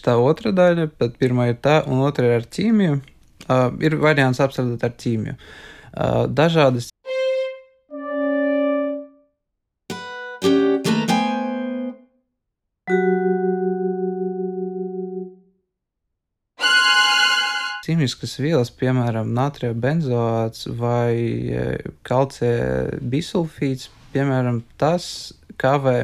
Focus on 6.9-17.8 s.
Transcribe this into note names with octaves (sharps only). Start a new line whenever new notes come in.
C5
C#4 D5
B4 F#5
D2 C#4 G4 F#5 G5
D#3 A3 A#3 A4 B4 A#5
A3 B3 C5 G5 G#5
F#3 F#4 G4
G#5 C6 F6 F#6 C7